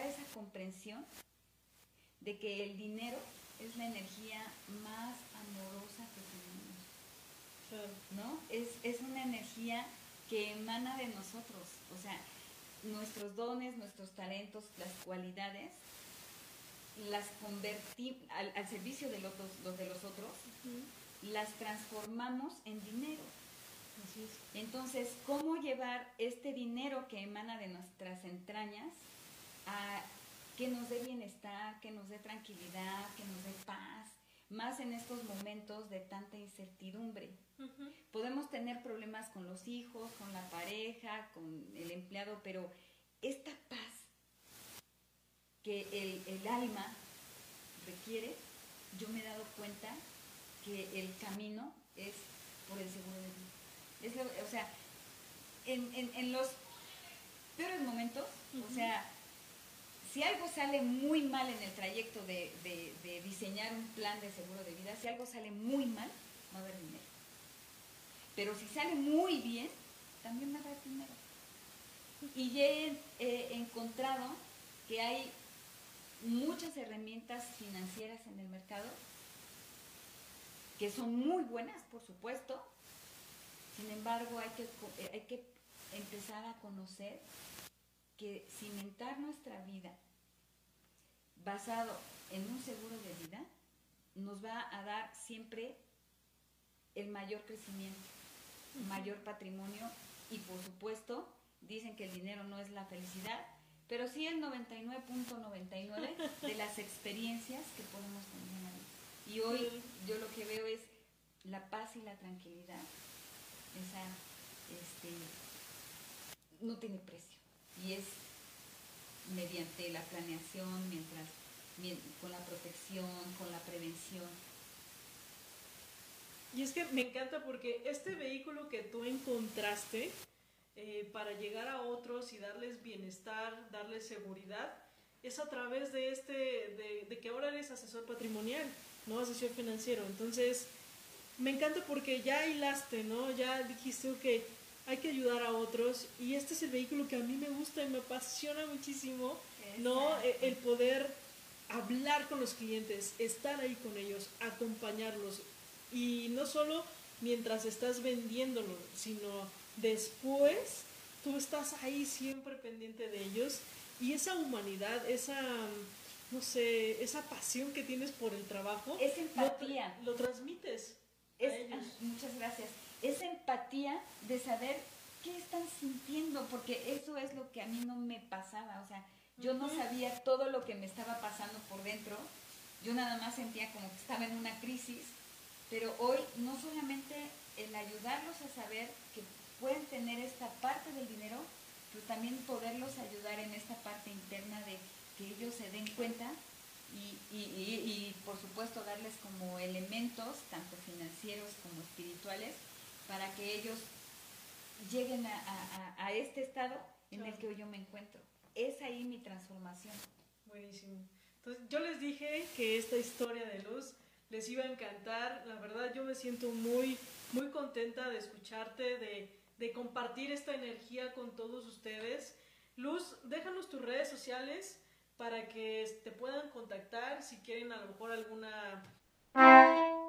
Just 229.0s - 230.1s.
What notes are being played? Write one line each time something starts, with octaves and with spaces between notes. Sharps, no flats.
C4 E4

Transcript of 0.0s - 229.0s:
a esa comprensión de que el dinero es la energía más amorosa que tenemos. ¿No? Es, es una energía que emana de nosotros. O sea, nuestros dones, nuestros talentos, las cualidades, las convertimos al, servicio de los, de los otros, las transformamos en dinero. Entonces, ¿cómo llevar este dinero que emana de nuestras entrañas a que nos dé bienestar, que nos dé tranquilidad, que nos dé paz, más en estos momentos de tanta incertidumbre. Podemos tener problemas con los hijos, con la pareja, con el empleado, pero esta paz que el, alma requiere, yo me he dado cuenta que el camino es por el seguro de vida. o sea, en, los peores momentos, o sea, si algo sale muy mal en el trayecto de, diseñar un plan de seguro de vida, si algo sale muy mal, va a haber dinero. Pero si sale muy bien, también va a haber dinero. Y he, encontrado que hay muchas herramientas financieras en el mercado que son muy buenas, por supuesto. Sin embargo, hay que, hay que empezar a conocer que cimentar nuestra vida basado en un seguro de vida nos va a dar siempre el mayor crecimiento, mayor patrimonio y por supuesto dicen que el dinero no es la felicidad, pero sí el 99.99 de las experiencias que podemos tener Y hoy yo lo que veo es la paz y la tranquilidad. Esa, este, no tiene precio y es mediante la planeación, mientras con la protección, con la prevención. Y es que me encanta porque este vehículo que tú encontraste eh, para llegar a otros y darles bienestar, darles seguridad, es a través de este, de, de que ahora eres asesor patrimonial, no asesor financiero. Entonces, me encanta porque ya hilaste, ¿no? Ya dijiste, que hay que ayudar a otros y este es el vehículo que a mí me gusta y me apasiona muchísimo, ¿no? E, el poder hablar con los clientes, estar ahí con ellos, acompañarlos y no solo mientras estás vendiéndolo, sino después tú estás ahí siempre pendiente de ellos y esa humanidad, esa no sé, esa pasión que tienes por el trabajo, es empatía. Lo, transmites. muchas gracias. Esa empatía de saber qué están sintiendo, porque eso es lo que a mí no me pasaba, o sea, yo no sabía todo lo que me estaba pasando por dentro, yo nada más sentía como que estaba en una crisis, pero hoy no solamente el ayudarlos a saber que pueden tener esta parte del dinero, pero también poderlos ayudar en esta parte interna de que ellos se den cuenta y, y, y, por supuesto darles como elementos, tanto financieros como espirituales, para que ellos lleguen a, este estado en el que hoy yo me encuentro. Es ahí mi transformación. Buenísimo. Entonces, yo les dije que esta historia de luz les iba a encantar. La verdad, yo me siento muy, muy contenta de escucharte, de, de compartir esta energía con todos ustedes. Luz, déjanos tus redes sociales para que te puedan contactar si quieren a lo mejor alguna